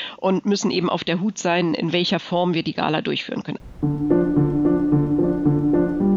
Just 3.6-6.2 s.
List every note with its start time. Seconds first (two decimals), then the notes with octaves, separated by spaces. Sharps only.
3.83 D3
4.10 F3 D4
4.36 D3
4.65 F3 D4
4.92 D3
5.18 F3 D4
5.45 D3
5.73 F3 D4
6.00 G3